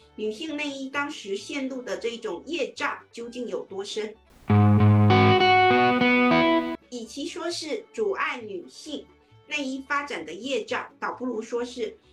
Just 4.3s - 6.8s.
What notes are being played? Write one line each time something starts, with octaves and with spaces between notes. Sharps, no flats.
G#2
G#2
F#4
F#4
B3
B3
E4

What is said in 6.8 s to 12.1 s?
与其说是阻碍女性内衣发展的业障，倒不如说是